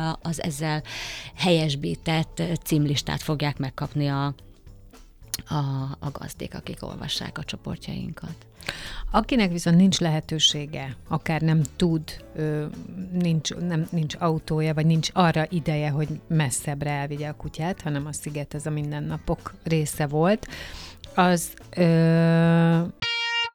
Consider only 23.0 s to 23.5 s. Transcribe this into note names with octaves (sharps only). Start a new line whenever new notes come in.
A#4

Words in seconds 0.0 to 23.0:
az ezzel helyesbített címlistát fogják megkapni a, a, a gazdék, akik olvassák a csoportjainkat. Akinek viszont nincs lehetősége, akár nem tud, nincs, nem, nincs autója, vagy nincs arra ideje, hogy messzebbre elvigye a kutyát, hanem a sziget ez a mindennapok része volt, az ö,